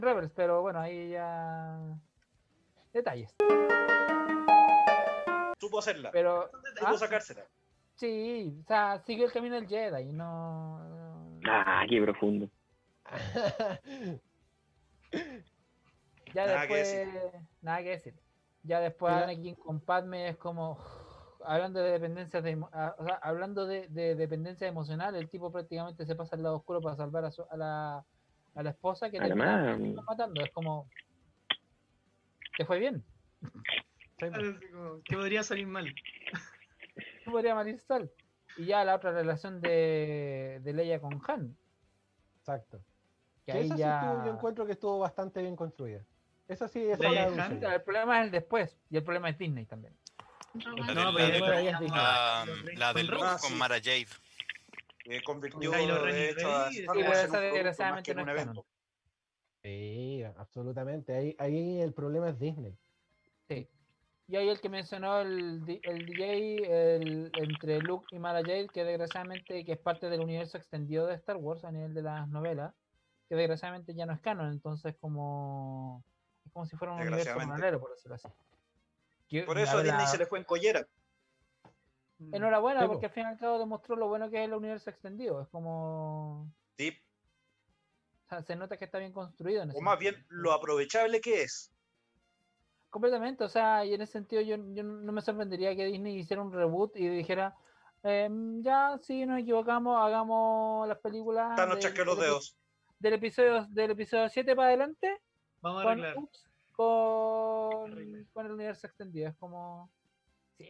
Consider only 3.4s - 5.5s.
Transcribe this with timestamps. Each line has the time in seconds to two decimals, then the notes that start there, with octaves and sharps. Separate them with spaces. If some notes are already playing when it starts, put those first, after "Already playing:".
Already playing: G#4
3.49 D4
3.69 A#4
3.88 A#4
4.08 D#4
4.29 D#4
4.48 G#5
4.68 G#5
4.87 D5
5.07 D5
5.27 F4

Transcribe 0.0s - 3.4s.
Rebels, pero bueno, ahí ya. Detalles.